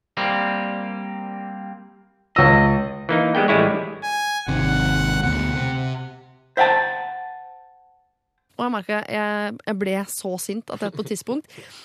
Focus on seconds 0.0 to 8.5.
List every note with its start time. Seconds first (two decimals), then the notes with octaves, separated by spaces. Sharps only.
0.17 G3 A#3 C4
2.36 C#2 D#5 E6
3.09 E3 A#3 D#4
3.35 G3 G#3 B3 G5
3.48 A1 G3 G#3 E4 C#5
4.03 G#5
4.48 G#1 C3 D#3 F#5
5.23 D2 B2 F#5
5.55 C3
6.57 C5 E5 F#5 G5 A5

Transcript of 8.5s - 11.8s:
Og jeg merka jeg, jeg ble så sint at jeg på et tidspunkt